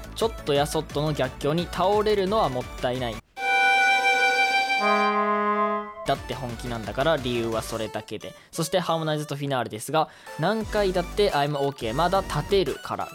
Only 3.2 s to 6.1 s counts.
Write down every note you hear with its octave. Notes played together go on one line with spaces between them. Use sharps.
B4 G5 F#6
G#3 E5 C6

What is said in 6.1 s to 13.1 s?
だって本気なんだから理由はそれだけで。そしてハーモナイズとフィナーレですが 何回だって I'm OK まだ立てるから。